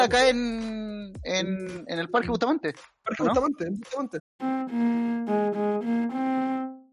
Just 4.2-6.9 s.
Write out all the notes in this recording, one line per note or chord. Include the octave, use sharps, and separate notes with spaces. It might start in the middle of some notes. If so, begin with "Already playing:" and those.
C4
A#3
G#3
G#3
A#3
C4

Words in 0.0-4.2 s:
acá en, en, en el Parque Bustamante. Parque ¿no? Bustamante, en Bustamante,